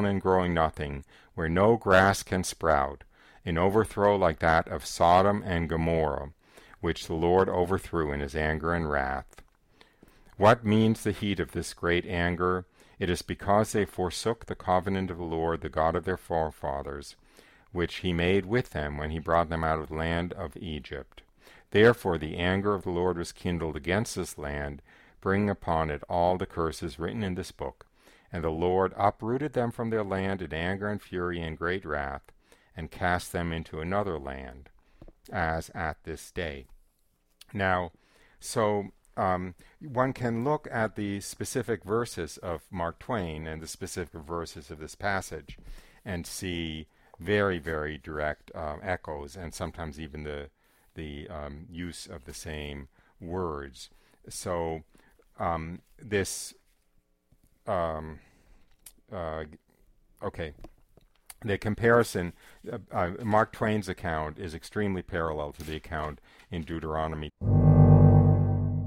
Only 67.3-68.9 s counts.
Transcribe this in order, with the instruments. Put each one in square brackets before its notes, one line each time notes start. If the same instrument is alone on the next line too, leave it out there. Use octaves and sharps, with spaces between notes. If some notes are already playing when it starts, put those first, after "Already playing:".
[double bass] G1 D#3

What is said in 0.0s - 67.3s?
and growing nothing, where no grass can sprout, an overthrow like that of Sodom and Gomorrah, which the Lord overthrew in his anger and wrath. What means the heat of this great anger? It is because they forsook the covenant of the Lord, the God of their forefathers, which he made with them when he brought them out of the land of Egypt. Therefore the anger of the Lord was kindled against this land, bringing upon it all the curses written in this book. And the Lord uprooted them from their land in anger and fury and great wrath, and cast them into another land, as at this day. Now, so um, one can look at the specific verses of Mark Twain and the specific verses of this passage and see very, very direct uh, echoes, and sometimes even the the um, use of the same words. So um, this, um, uh, okay, the comparison, uh, uh, Mark Twain's account is extremely parallel to the account in Deuteronomy